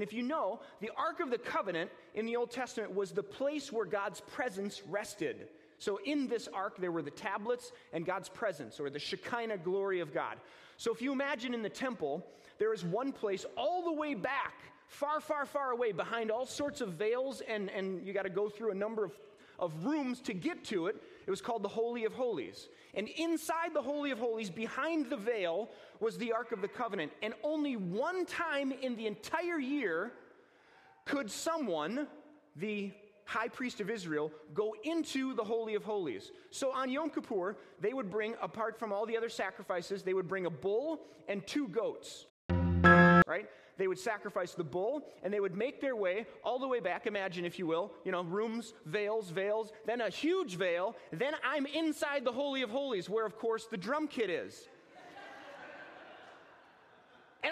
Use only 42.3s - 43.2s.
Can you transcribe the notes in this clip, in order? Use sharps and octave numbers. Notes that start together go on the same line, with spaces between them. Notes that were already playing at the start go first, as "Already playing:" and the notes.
F2
F3 E6 G#6